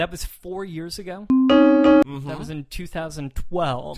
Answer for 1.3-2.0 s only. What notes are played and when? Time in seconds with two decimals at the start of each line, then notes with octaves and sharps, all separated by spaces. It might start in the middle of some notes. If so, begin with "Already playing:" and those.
Already playing: C4
1.50 C#4 D#4
1.84 C#4 D#4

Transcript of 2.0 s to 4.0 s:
Mm-hmm. That was in 2012.